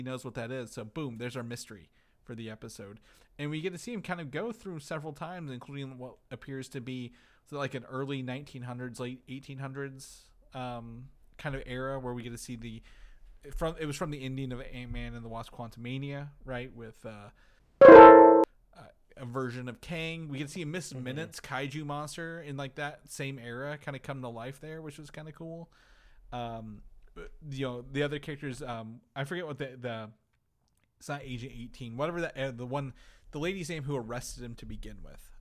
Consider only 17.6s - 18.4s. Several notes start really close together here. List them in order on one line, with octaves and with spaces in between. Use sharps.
C#5 C5 E4 A#4 A4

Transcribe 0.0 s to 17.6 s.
knows what that is. So boom, there's our mystery for the episode, and we get to see him kind of go through several times, including what appears to be like an early 1900s, late 1800s um, kind of era where we get to see the from it was from the ending of Ant Man and the Wasp: Quantumania, right? With uh,